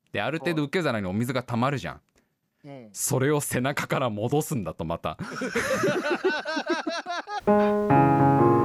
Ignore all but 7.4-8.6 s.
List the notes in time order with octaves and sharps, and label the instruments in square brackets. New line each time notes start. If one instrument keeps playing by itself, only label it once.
[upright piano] G#3
C#3
E3
C#3
A#2